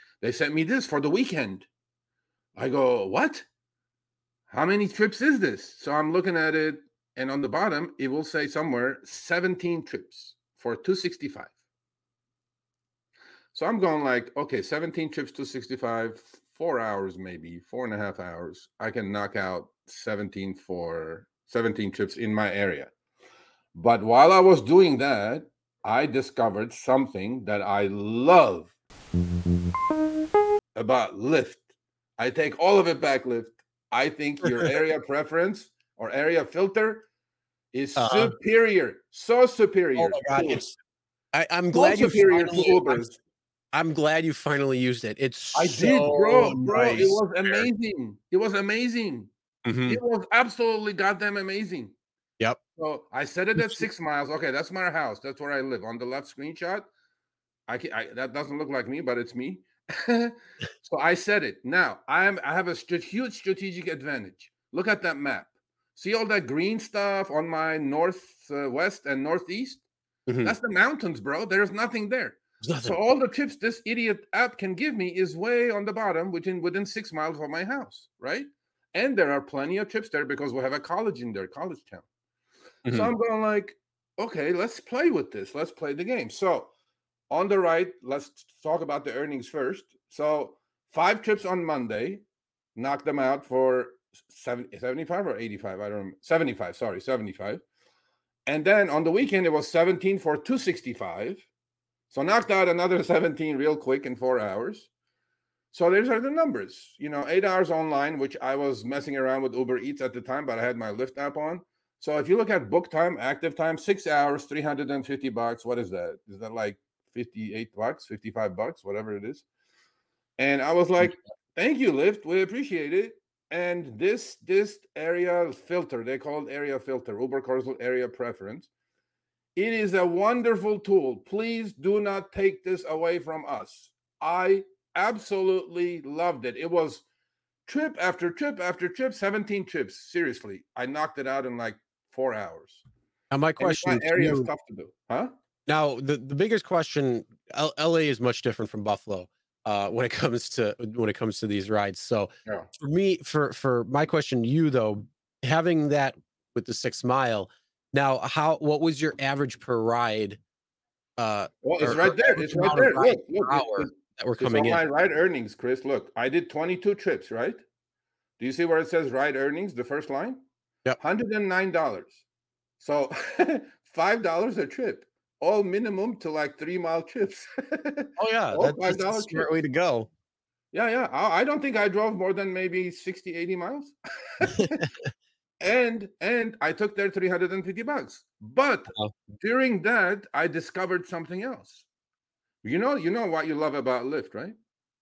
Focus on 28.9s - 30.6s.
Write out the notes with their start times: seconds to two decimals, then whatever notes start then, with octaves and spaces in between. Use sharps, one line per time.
29.14 F2
29.46 F2
29.74 C6
29.90 D#4
30.34 G#4